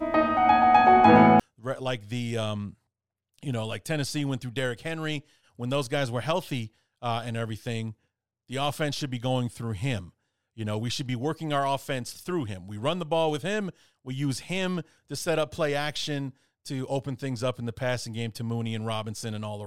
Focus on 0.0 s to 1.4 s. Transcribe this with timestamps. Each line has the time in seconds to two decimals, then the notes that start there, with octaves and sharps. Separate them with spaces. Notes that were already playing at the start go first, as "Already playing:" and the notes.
Already playing: D#4 E4
0.14 D#4 D#5
0.37 F#5
0.49 G#5
0.62 F#5
0.74 G#5
0.87 F#4 F#5
1.04 A2 E3 B3 G#5
1.16 F#5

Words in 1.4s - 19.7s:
like the um, you know, like Tennessee went through Derrick Henry when those guys were healthy uh, and everything. The offense should be going through him. You know, we should be working our offense through him. We run the ball with him. We use him to set up play action to open things up in the passing game to Mooney and Robinson and all the